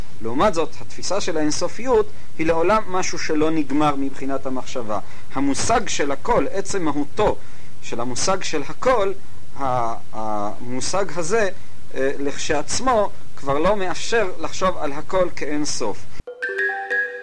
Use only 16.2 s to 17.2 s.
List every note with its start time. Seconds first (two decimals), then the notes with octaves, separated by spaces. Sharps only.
16.27 B4
16.42 G6 A6
16.49 G4
16.58 G#6 A#6
16.69 G5
16.90 B4 G#6 A#6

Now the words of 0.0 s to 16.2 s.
לעומת זאת, התפיסה של האינסופיות היא לעולם משהו שלא נגמר מבחינת המחשבה. המושג של הכל, עצם מהותו של המושג של הכל, המושג הזה אה, לכשעצמו כבר לא מאפשר לחשוב על הכל כאין סוף.